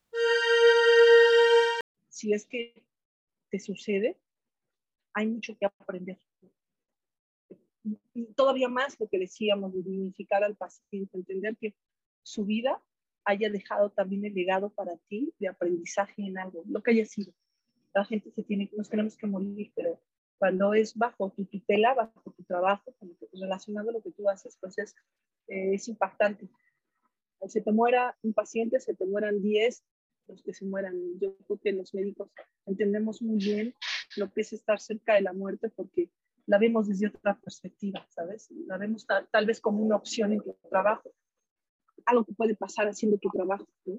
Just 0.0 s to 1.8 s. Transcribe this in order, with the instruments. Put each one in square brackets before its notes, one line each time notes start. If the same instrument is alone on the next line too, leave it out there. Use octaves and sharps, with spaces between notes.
[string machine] A#4 A#5 G6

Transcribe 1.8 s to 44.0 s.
si es que te sucede, hay mucho que aprender. Y todavía más lo que decíamos, de dignificar al paciente, entender que su vida haya dejado también el legado para ti de aprendizaje en algo, lo que haya sido. La gente se tiene, nos tenemos que morir, pero cuando es bajo tu tutela, bajo tu trabajo, relacionado a lo que tú haces, pues es, eh, es impactante. Se te muera un paciente, se te mueran 10, los que se mueran. Yo creo que los médicos entendemos muy bien lo que es estar cerca de la muerte porque la vemos desde otra perspectiva, ¿sabes? La vemos tal, vez como una opción en tu trabajo, algo que puede pasar haciendo tu trabajo.